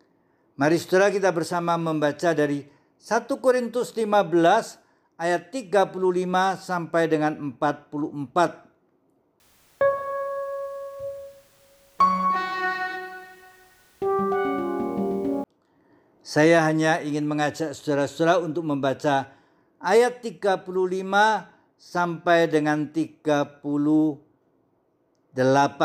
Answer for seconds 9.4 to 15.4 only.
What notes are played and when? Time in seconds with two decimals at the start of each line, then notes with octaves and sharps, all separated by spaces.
9.81 C#5
12.00 F#3 C#6
12.32 F#4
14.02 G4
14.19 G3
14.32 F#5
14.45 C#4
14.58 F4
14.80 A#3
14.97 G3
15.11 G3
15.25 C#4